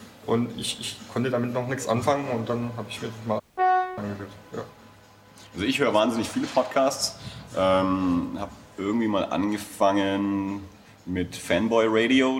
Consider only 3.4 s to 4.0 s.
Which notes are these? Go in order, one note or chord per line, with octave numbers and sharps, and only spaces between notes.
F#4